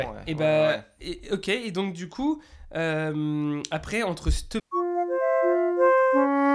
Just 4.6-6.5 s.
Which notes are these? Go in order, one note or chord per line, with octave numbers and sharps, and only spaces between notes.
F4 C#6
F5
C5
E5
F4
C5
C#4